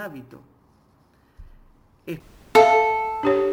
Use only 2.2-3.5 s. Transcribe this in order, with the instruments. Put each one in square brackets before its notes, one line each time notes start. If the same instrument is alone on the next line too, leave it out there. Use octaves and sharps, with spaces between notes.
[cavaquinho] A4 [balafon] E5 F5
[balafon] D4 G4 C#5